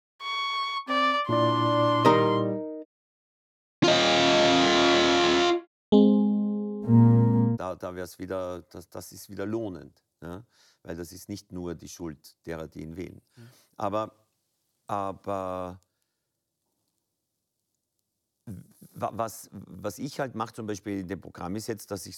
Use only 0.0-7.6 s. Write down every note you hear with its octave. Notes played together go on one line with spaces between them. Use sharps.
C#6
C4 D5
A#2 D4 E4 D5 C6
G3 D#4 A#4 D#5
F4 D#5
G#3 C4
A#2 A#3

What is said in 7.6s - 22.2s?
Da, da wäre es wieder, das, das ist wieder lohnend. Ja? Weil das ist nicht nur die Schuld derer, die ihn wählen. Aber, aber Wa- was, was ich halt mache, zum Beispiel in dem Programm, ist jetzt, dass ich